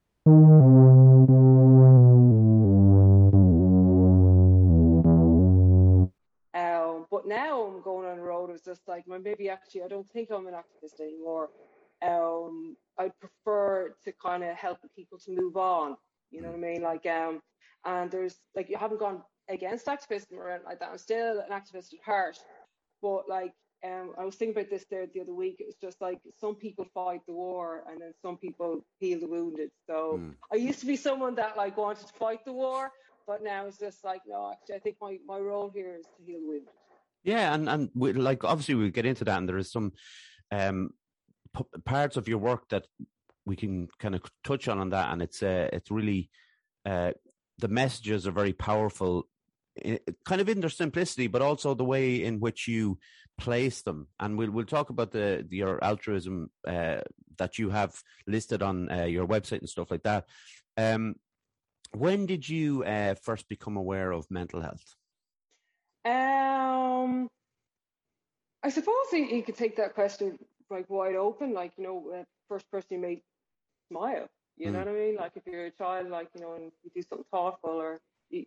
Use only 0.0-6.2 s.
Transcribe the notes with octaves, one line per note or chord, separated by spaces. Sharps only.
D#3
C3
C3
B2
A2
G2
G2
F#2
E2
F#2
E2
E2
F#2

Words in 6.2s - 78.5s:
Um, but now I'm going on the road. It's just like, well, maybe actually I don't think I'm an activist anymore. Um, I'd prefer to kind of help people to move on. You know what I mean? Like, um, and there's like you haven't gone against activism or anything like that. I'm still an activist at heart, but like um, I was thinking about this there the other week. It was just like some people fight the war and then some people heal the wounded. So mm. I used to be someone that like wanted to fight the war, but now it's just like no. Actually, I think my, my role here is to heal the wounded. Yeah, and and we, like obviously we'll get into that, and there is some um, p- parts of your work that we can kind of touch on on that, and it's uh, it's really uh, the messages are very powerful kind of in their simplicity, but also the way in which you place them. And we'll we'll talk about the, the your altruism uh, that you have listed on uh, your website and stuff like that. Um, when did you uh, first become aware of mental health? Um, I suppose you could take that question like wide open. Like you know, uh, first person you made smile. You mm. know what I mean? Like if you're a child, like you know, and you do something thoughtful or you,